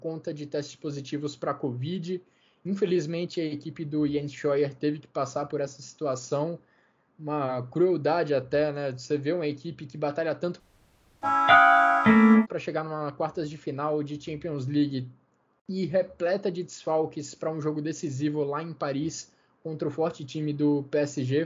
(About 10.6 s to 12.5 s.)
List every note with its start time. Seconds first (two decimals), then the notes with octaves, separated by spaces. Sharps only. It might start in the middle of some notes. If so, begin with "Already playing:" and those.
11.23 C#4 E4 G#5 E6
11.49 F5 G5 D#6 F6 F#6 C#7
12.06 A3 A#3 A#6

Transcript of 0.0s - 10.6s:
conta de testes positivos para Covid. Infelizmente, a equipe do Jens Scheuer teve que passar por essa situação. Uma crueldade até, né? Você vê uma equipe que batalha tanto